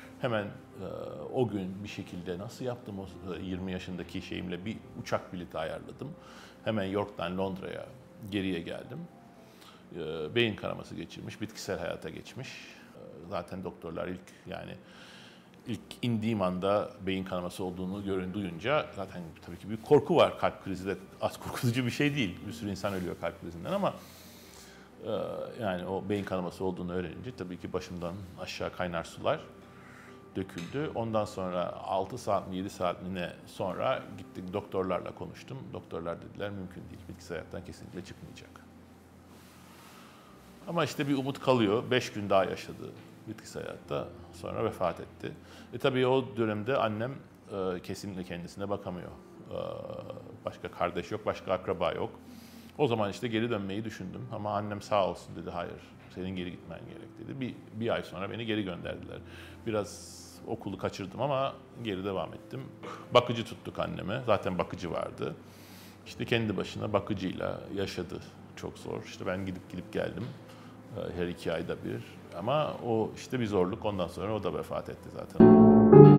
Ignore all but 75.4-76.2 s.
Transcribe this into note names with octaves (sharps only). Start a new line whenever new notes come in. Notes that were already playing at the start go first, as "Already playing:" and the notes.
Already playing: A#1 A2 F#3 A3
D3 G3 G#4